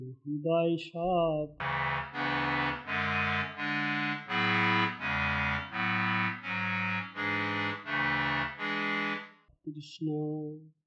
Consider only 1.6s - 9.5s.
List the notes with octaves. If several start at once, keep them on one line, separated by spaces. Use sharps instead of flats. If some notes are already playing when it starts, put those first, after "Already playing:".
Already playing: D2 C#3 E3
D2 C#3 E3 B3 D4
F#2 D3 G#3 C#4
D3 G#3 D4
A2 F#3 B3 E4 G#4
E2 C#3 G#3 C#4
A2 F#3 B3
G#2 F#3 C#4
G#2 E3 G#3 D4 G#4
D2 C#3 E3 A3 D4
E3 G#3 D4 G#4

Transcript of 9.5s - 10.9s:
Krishna